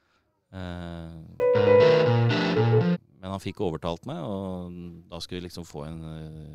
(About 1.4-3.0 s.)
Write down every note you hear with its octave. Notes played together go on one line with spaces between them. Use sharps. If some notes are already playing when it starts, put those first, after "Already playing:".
Already playing: B4 C#5
G#2 A#4
B4
D#3 F#3 A3 A#4
A#2
F3 A3 D4 G4
A#2 A4
A4
F3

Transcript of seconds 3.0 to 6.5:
men han fikk overtalt meg, og da skulle vi liksom få en